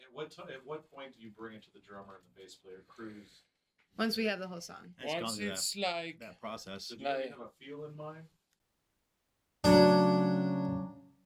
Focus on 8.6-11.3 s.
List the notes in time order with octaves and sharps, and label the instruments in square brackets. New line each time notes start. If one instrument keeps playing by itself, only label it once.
[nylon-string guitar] C#3 F#3 A3 [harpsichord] D4